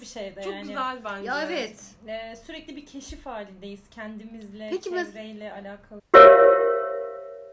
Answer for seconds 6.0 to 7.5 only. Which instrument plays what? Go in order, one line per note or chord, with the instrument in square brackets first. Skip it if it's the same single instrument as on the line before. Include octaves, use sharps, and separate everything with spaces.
[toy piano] G4 A#4 C5 C#5 E5 F5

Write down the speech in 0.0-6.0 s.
bir şey de Çok yani. güzel bence. ya evet. Ee, sürekli bir keşif halindeyiz kendimizle, Peki mes- çevreyle alakalı.